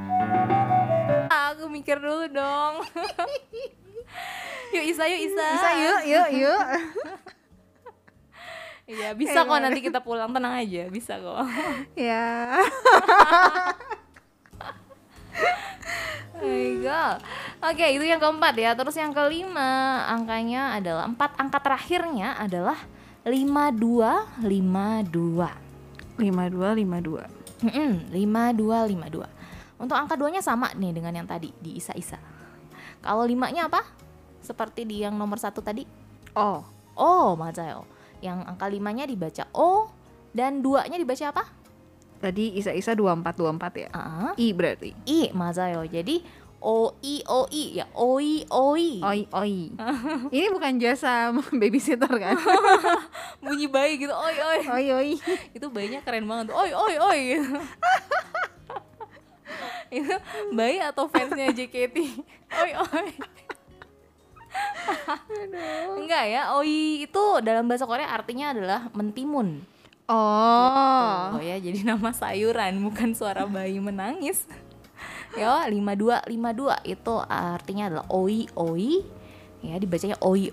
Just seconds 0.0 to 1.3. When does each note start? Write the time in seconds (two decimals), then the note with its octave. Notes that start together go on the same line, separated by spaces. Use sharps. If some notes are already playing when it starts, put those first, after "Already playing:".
Already playing: G2
0.10 F#5
0.20 A2
0.30 B2 F#5
0.49 B2 G5
0.69 F#5
0.89 E5
1.08 C#3 D5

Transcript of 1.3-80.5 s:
aku mikir dulu dong. Yuk Isa yuk Isa. Isa yuk yuk yuk. iya bisa kok nanti kita pulang. Tenang aja bisa kok. Ya. my god oke itu yang keempat ya. Terus yang kelima angkanya adalah empat angka terakhirnya adalah lima dua lima dua. Lima dua lima dua. lima dua lima dua untuk angka duanya sama nih dengan yang tadi di Isa-Isa. Kalau limanya apa? Seperti di yang nomor satu tadi. Oh, oh Mazayo. Yang angka limanya dibaca O dan duanya dibaca apa? Tadi Isa-Isa 2424 ya? Uh -huh. I berarti. I Mazayo. Jadi o i o i ya o i o i. OI OI ini bukan jasa babysitter kan bunyi bayi gitu OI OI OI OI itu bayinya keren banget OI OI OI Itu bayi atau fansnya JKT? Oi oi. Enggak ya, oi itu dalam bahasa Korea artinya adalah mentimun. Oh. Oh ya, jadi nama sayuran bukan suara bayi menangis. Yo, 5252 itu artinya adalah oi oi. Ya, dibacanya oi